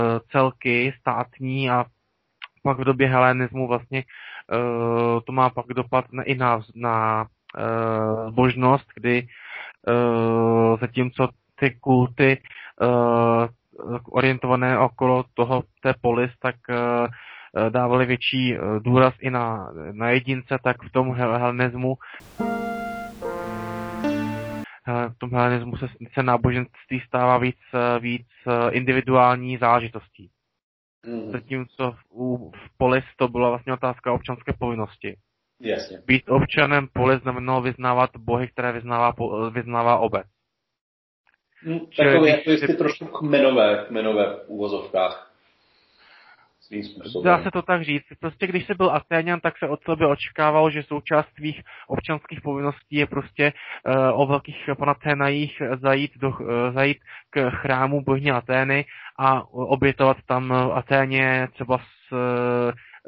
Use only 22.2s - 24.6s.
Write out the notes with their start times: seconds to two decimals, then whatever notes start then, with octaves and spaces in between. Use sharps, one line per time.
22.40 G#3 A#3 A#4 F5
23.22 A2 F3 A3 A#4 C5
24.04 D4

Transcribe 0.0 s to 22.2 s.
celky státní a pak v době helenismu vlastně to má pak dopad na, i na, na uh, zbožnost, kdy uh, zatímco ty kulty uh, orientované okolo toho té polis, tak uh, dávali větší důraz i na, na jedince, tak v tom helenismu